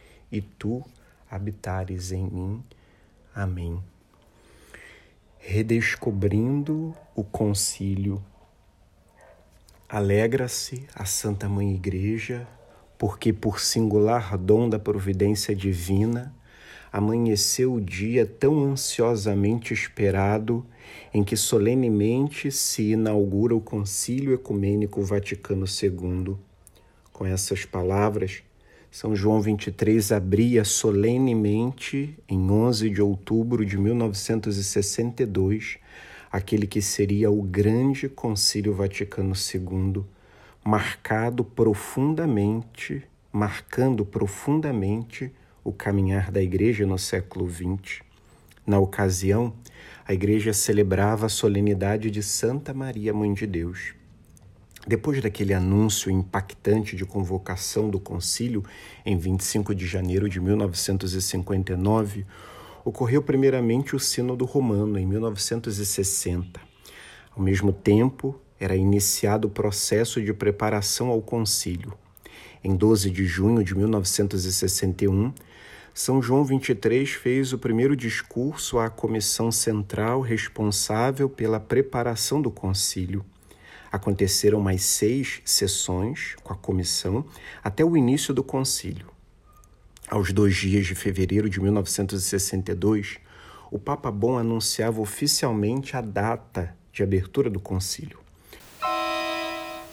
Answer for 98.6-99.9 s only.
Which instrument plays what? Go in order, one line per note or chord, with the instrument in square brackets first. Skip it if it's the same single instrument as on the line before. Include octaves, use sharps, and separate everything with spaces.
[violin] E4 D#5 [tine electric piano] F#5 C6 E6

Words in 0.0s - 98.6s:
e tu habitares em mim. Amém. Redescobrindo o concílio. Alegra-se a Santa Mãe Igreja porque por singular dom da providência divina, amanheceu o dia tão ansiosamente esperado em que solenemente se inaugura o Concílio Ecumênico Vaticano II. Com essas palavras, São João 23 abria solenemente, em 11 de outubro de 1962, aquele que seria o grande Concílio Vaticano II marcado profundamente, marcando profundamente o caminhar da igreja no século XX. Na ocasião, a igreja celebrava a solenidade de Santa Maria, Mãe de Deus. Depois daquele anúncio impactante de convocação do concílio, em 25 de janeiro de 1959, ocorreu primeiramente o Sínodo Romano, em 1960. Ao mesmo tempo, era iniciado o processo de preparação ao concílio. Em 12 de junho de 1961, São João 23 fez o primeiro discurso à comissão central responsável pela preparação do concílio. Aconteceram mais seis sessões com a comissão até o início do concílio. Aos dois dias de fevereiro de 1962, o Papa Bom anunciava oficialmente a data de abertura do concílio.